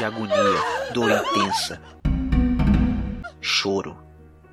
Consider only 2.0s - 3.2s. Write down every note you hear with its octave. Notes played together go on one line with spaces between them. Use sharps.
C4
B3
B3
A3
B3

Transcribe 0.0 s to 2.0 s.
agonia, dor intensa,